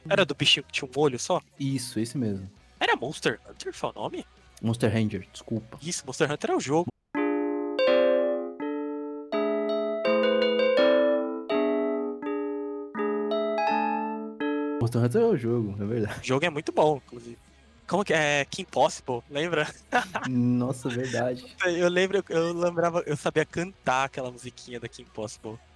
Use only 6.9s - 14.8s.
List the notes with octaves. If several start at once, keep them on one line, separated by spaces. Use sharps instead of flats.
D4 F4 G#4
C5
C4 F4 G#4 D5
D4 A4
A3 D4 G#4 E5
E5
A3 E4 G#4 C5
B4
B4
C5
C4 E4 A4 D5
B3 D4 G#4 E5
D4 G#4
A3 D4 G#4
E5
G#5
A3 D4 A4 A5
D4 A4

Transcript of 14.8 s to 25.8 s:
Monster Hunter é o jogo, é verdade. O jogo é muito bom, inclusive. Como que é? Kim Possible, lembra? Nossa, verdade. Eu lembro, eu lembrava, eu sabia cantar aquela musiquinha da Kim Possible.